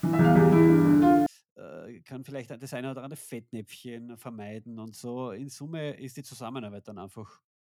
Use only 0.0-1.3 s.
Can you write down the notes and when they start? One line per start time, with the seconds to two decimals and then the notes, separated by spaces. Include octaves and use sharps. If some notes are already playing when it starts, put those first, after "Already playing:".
0.03 E3
0.13 E5
0.19 E2
0.24 F5
0.35 E2 G4
0.52 E2 E4
0.68 G2
0.85 D3
1.02 F4